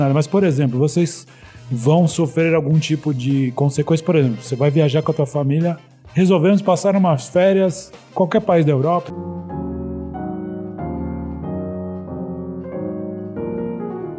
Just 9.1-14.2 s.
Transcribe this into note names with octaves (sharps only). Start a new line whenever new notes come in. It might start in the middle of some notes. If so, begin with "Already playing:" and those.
Already playing: F#2 F3
D#2 C#3 F#3 G#5
G#2 D#3 F#3 F#5
D#2 C#3 F3 F5
F#2 D#3 F#3 D#5
F2 C3 F#3
C5
G#2 D#3 F#3 C#5
C2 A#2 F3 A#4
A#4
G#4
F#4
D#3 F4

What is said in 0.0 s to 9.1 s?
nada, mas por exemplo, vocês vão sofrer algum tipo de consequência, por exemplo, você vai viajar com a tua família, resolvemos passar umas férias, qualquer país da Europa,